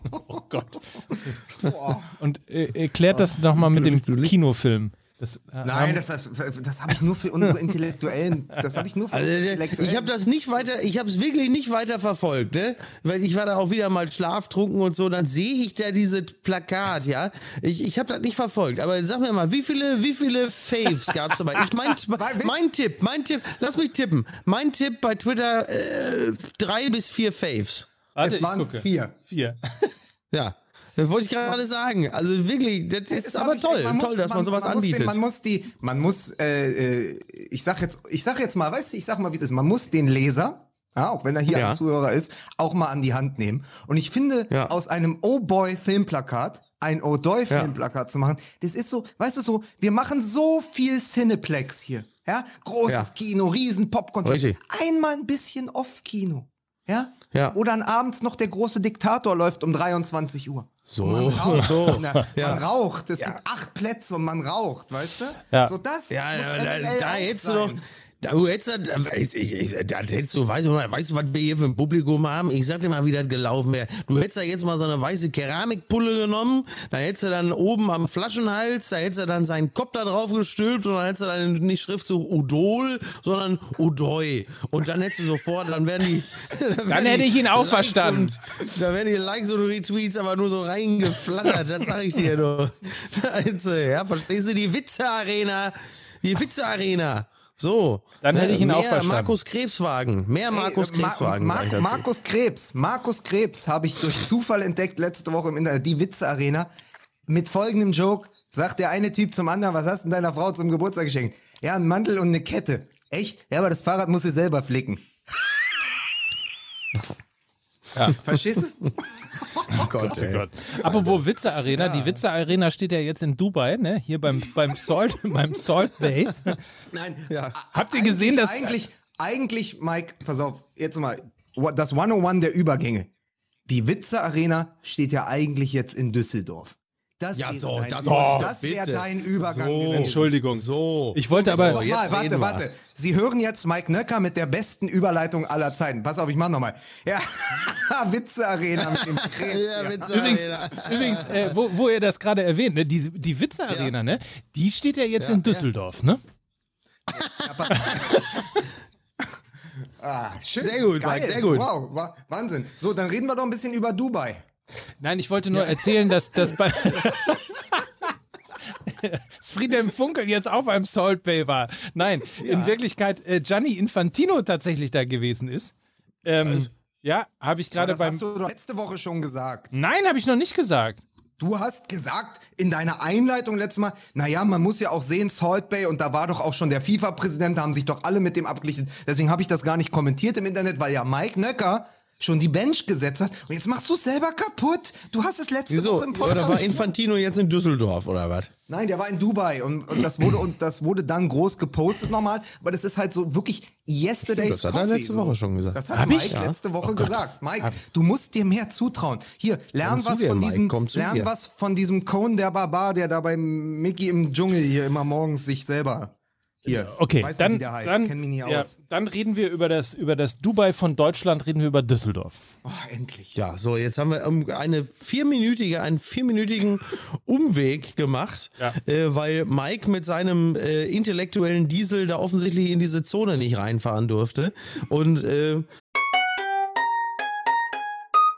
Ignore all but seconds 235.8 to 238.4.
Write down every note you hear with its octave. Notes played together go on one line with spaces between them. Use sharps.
C#6
F#5
G4
A#5
G#5
A#5
G#5
D#6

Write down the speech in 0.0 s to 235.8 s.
Oh Gott. Und äh, erklärt das nochmal mit dem Kinofilm. Das, äh, Nein, das, das, das habe ich nur für unsere Intellektuellen. Das habe ich nur für also, Intellektuellen. Ich habe das nicht weiter, ich habe es wirklich nicht weiter verfolgt, ne? Weil ich war da auch wieder mal schlaftrunken und so. Dann sehe ich da diese Plakat, ja. Ich, ich habe das nicht verfolgt. Aber sag mir mal, wie viele, wie viele Faves gab es dabei? Ich mein, mein Tipp, mein Tipp, lass mich tippen. Mein Tipp bei Twitter: äh, drei bis vier Faves. Warte, es waren vier. Vier. Ja. Das wollte ich gerade sagen. Also wirklich, das ist das aber toll, muss, toll, dass man, man sowas man anbietet. Den, man muss die, man muss, äh, äh, ich sag jetzt, ich sag jetzt mal, weißt du, ich sag mal, wie es ist. Man muss den Leser, ja, auch wenn er hier ja. ein Zuhörer ist, auch mal an die Hand nehmen. Und ich finde, ja. aus einem Oh Boy Filmplakat ein Oh Doy Filmplakat ja. zu machen, das ist so, weißt du so, wir machen so viel Cineplex hier. Ja, großes Kino, riesen Popcorn. Einmal ein bisschen Off-Kino. Ja? Ja. Oder dann abends noch der große Diktator läuft um 23 Uhr. So, man raucht, so. Na, ja. Man raucht. Es ja. gibt acht Plätze und man raucht, weißt du? Ja. So das ja, da, da hättest du doch, Du hättest, ich, ich, ich, das hättest du, weißt du, weißt du, was wir hier für ein Publikum haben? Ich sag dir mal, wie das gelaufen wäre. Du hättest da jetzt mal so eine weiße Keramikpulle genommen, dann hättest du dann oben am Flaschenhals, da hättest du dann seinen Kopf da drauf gestülpt und dann hättest du dann nicht Schriftzug Udol, sondern Udoi. Und dann hättest du sofort, dann wären die. Dann, dann hätte ich ihn auch verstanden. da wären die Likes und Retweets aber nur so reingeflattert, das sag ich dir nur. Ja, verstehst du, die Witze-Arena, die Witze-Arena. So. Dann hätte ich ihn mehr auch verstanden. Markus Krebswagen. Mehr Markus Hey, äh, Ma- Krebswagen. Ma dazu. Markus Krebs. Markus Krebs habe ich durch Zufall entdeckt letzte Woche im Internet. Die Witze-Arena. Mit folgendem Joke sagt der eine Typ zum anderen, was hast du denn deiner Frau zum Geburtstag geschenkt? Ja, einen Mantel und eine Kette. Echt? Ja, aber das Fahrrad muss sie selber flicken. Ja. Verstehst du? Oh Gott, ey. Apropos Witze Arena, die Witze Arena steht ja jetzt in Dubai, ne? Hier beim, beim Salt, beim Salt Bay. Nein. Ja. Habt ihr gesehen, dass Eigentlich, eigentlich, Mike, pass auf, jetzt mal, das 101 der Übergänge. Die Witze-Arena steht ja eigentlich jetzt in Düsseldorf. Das Ja, wäre so, dein, das ich das wäre dein Übergang So. gewesen. Entschuldigung. So. Ich wollte aber So, jetzt Nochmal, warte, warte. Sie hören jetzt Mike Nöcker mit der besten Überleitung aller Zeiten. Pass auf, ich mach nochmal. Ja, Witze-Arena mit dem Krebs. Ja, Witze Übrigens, Arena. übrigens äh, wo, wo ihr das gerade erwähnt, ne? die, die Witze Arena, ne? Die steht ja jetzt in Düsseldorf, ne? Ah, schön. Sehr gut, Geil. Mike, sehr gut. Wow, wa Wahnsinn. So, dann reden wir doch ein bisschen über Dubai. Nein, ich wollte nur erzählen, dass das bei Friedhelm Funkel jetzt auch beim Salt Bay war. Nein, in Wirklichkeit äh, Gianni Infantino tatsächlich da gewesen ist. Ähm, ja, habe ich gerade das beim. hast du doch letzte Woche schon gesagt. Nein, habe ich noch nicht gesagt. Du hast gesagt in deiner Einleitung letztes Mal, naja, man muss ja auch sehen, Salt Bay, und da war doch auch schon der FIFA-Präsident, da haben sich doch alle mit dem abgeglichen. Deswegen habe ich das gar nicht kommentiert im Internet, weil ja Mike Nöcker schon die Bench gesetzt hast. Und jetzt machst du selber kaputt. Du hast es letzte Wieso? Woche im Oder Podcast. war Infantino jetzt in Düsseldorf oder was? Nein, der war in Dubai und, und das wurde und das wurde dann groß gepostet nochmal, aber das ist halt so wirklich yesterday's Stimmt, das hat er letzte so. Woche schon gesagt. Das hat Hab Mike ich? letzte Woche Oh gesagt. Mike, du musst dir mehr zutrauen. Hier, lern Komm was dir, von diesem lern dir. was von diesem Cohn der Barbar, der da bei Mickey im Dschungel hier immer morgens sich selber hier. Okay, weiß nicht, dann, wie der heißt. dann, Kenn mich nie ja, aus. dann reden wir über das, über das Dubai von Deutschland, reden wir über Düsseldorf. Oh, endlich. Ja, so, jetzt haben wir um eine vierminütige, einen vierminütigen Umweg gemacht, Ja. äh, weil Mike mit seinem äh, intellektuellen Diesel da offensichtlich in diese Zone nicht reinfahren durfte und äh,